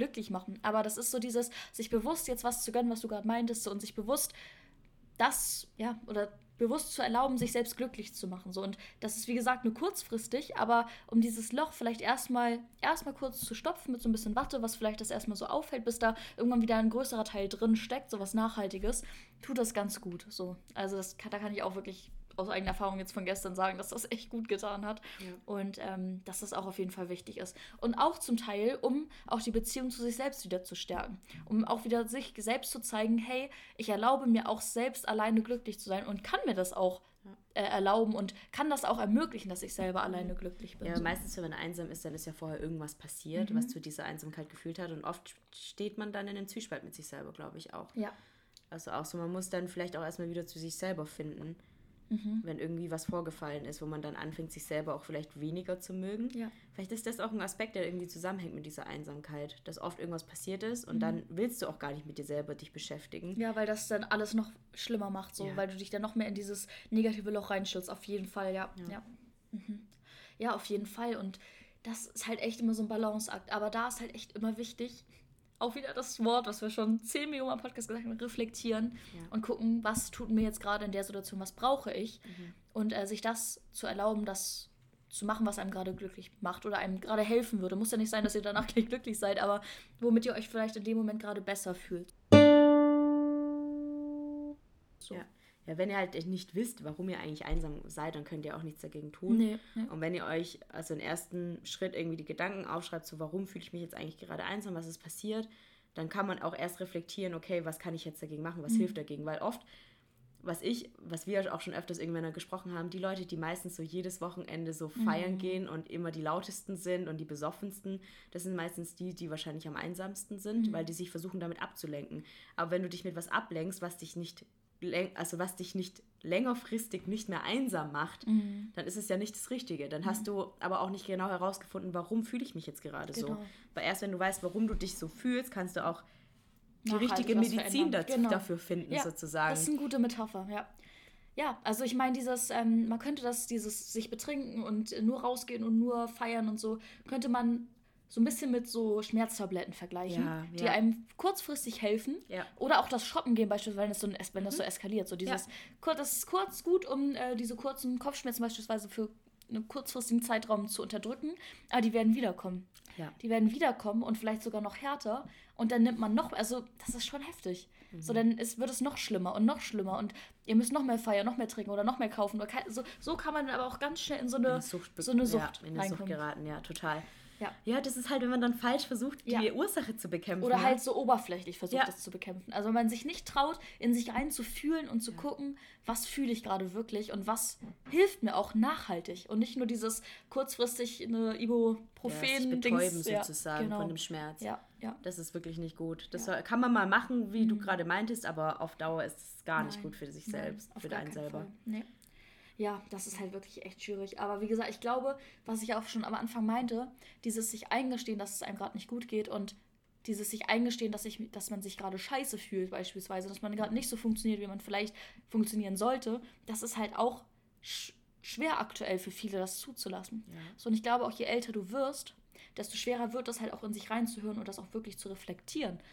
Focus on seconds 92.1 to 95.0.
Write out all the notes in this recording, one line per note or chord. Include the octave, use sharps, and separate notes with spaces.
D4 D5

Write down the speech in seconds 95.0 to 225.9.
So. Ja. ja, wenn ihr halt nicht wisst, warum ihr eigentlich einsam seid, dann könnt ihr auch nichts dagegen tun. Nee, nee. Und wenn ihr euch also im ersten Schritt irgendwie die Gedanken aufschreibt, so warum fühle ich mich jetzt eigentlich gerade einsam, was ist passiert, dann kann man auch erst reflektieren, okay, was kann ich jetzt dagegen machen, was mhm. hilft dagegen, weil oft was ich, was wir auch schon öfters irgendwann gesprochen haben, die Leute, die meistens so jedes Wochenende so feiern Mhm. gehen und immer die lautesten sind und die besoffensten, das sind meistens die, die wahrscheinlich am einsamsten sind, Mhm. weil die sich versuchen damit abzulenken. Aber wenn du dich mit was ablenkst, was dich nicht also was dich nicht längerfristig nicht mehr einsam macht, Mhm. dann ist es ja nicht das Richtige. Dann hast du aber auch nicht genau herausgefunden, warum fühle ich mich jetzt gerade so. Genau. Weil erst wenn du weißt, warum du dich so fühlst, kannst du auch die Nachhaltig richtige Medizin dazu, Genau. dafür finden, Ja, sozusagen. Das ist eine gute Metapher, ja. Ja, also ich meine, dieses, ähm, man könnte das, dieses sich betrinken und nur rausgehen und nur feiern und so, könnte man so ein bisschen mit so Schmerztabletten vergleichen, Ja, die ja. einem kurzfristig helfen. Ja. Oder auch das Shoppen gehen beispielsweise, wenn das so, wenn das so eskaliert. So dieses, das ist kurz gut, um äh, diese kurzen Kopfschmerzen beispielsweise für einen kurzfristigen Zeitraum zu unterdrücken, aber die werden wiederkommen. Die werden wiederkommen und vielleicht sogar noch härter. Und dann nimmt man noch, also das ist schon heftig. Mhm. So, dann ist, wird es noch schlimmer und noch schlimmer und ihr müsst noch mehr feiern, noch mehr trinken oder noch mehr kaufen. Oder so, so kann man aber auch ganz schnell in so eine, in Sucht, so eine Sucht ja, in eine Sucht geraten, ja, total. Ja. Ja, das ist halt, wenn man dann falsch versucht, die Ja. Ursache zu bekämpfen. Oder ne? halt so oberflächlich versucht, Ja. das zu bekämpfen. Also wenn man sich nicht traut, in sich reinzufühlen und zu gucken, was fühle ich gerade wirklich und was hilft mir auch nachhaltig. Und nicht nur dieses kurzfristig eine ja, sich Ibuprofen betäuben Ja, sozusagen genau. von dem Schmerz. Ja, ja. Das ist wirklich nicht gut. Das kann man mal machen, wie du gerade meintest, aber auf Dauer ist es gar nicht Nein, gut für sich nein, selbst, auf für gar einen keinen selber. Nee. Ja, das ist halt wirklich echt schwierig. Aber wie gesagt, ich glaube, was ich auch schon am Anfang meinte, dieses sich eingestehen, dass es einem gerade nicht gut geht und dieses sich eingestehen, dass, ich, dass man sich gerade scheiße fühlt, beispielsweise, dass man gerade nicht so funktioniert, wie man vielleicht funktionieren sollte, das ist halt auch sch schwer aktuell für viele, das zuzulassen. Ja. So, und ich glaube auch, je älter du wirst, desto schwerer wird es halt auch in sich reinzuhören und das auch wirklich zu reflektieren.